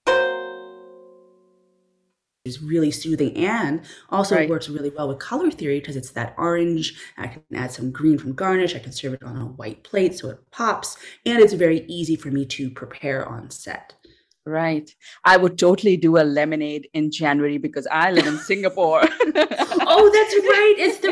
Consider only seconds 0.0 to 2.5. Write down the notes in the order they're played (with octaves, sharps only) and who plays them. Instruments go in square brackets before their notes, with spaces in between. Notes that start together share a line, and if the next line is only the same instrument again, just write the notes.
[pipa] F#3 A#3 C4 C5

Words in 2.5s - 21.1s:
is really soothing and also right. works really well with color theory because it's that orange. I can add some green from garnish. I can serve it on a white plate so it pops. And it's very easy for me to prepare on set. Right. I would totally do a lemonade in January because I live in Singapore. oh, that's right. It's the